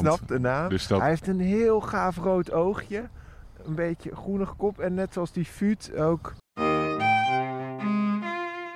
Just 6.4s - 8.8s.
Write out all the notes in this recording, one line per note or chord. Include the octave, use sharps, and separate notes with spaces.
D#2 D#5
A2 G5
C3
G#3
F4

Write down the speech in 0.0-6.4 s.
snap de naam. Dus dat- Hij heeft een heel gaaf rood oogje. Een beetje groenig kop. En net zoals die vuut ook...